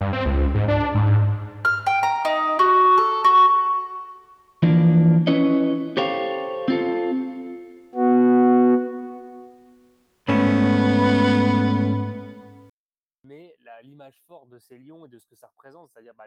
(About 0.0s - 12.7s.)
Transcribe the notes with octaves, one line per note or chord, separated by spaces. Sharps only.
G2
C4
C#2
G#2
D4
G#2
F6
G5
A#5
D#4
F#4
A4
F#4
E3 F3 A#3 D4
C#4 E4 B4 C#5 D#5
G4 A4 C5 C#5 F5 G5
C4 F4 A4
B3 F#4
G#2 A3 B3 C#4